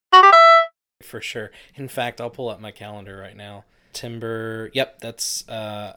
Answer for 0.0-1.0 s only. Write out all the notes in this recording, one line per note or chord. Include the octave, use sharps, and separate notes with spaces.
F#4
G4
E5